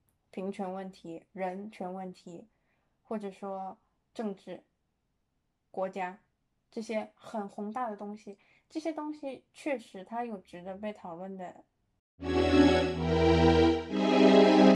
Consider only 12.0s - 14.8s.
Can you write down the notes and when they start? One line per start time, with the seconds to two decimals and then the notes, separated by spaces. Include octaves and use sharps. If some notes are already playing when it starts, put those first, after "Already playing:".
12.18 E2 C#4 D4 F#4 E6 G#6
12.93 E2 E4 A#4 G5
13.87 G3 C4 D#4 G#4 E5 G#5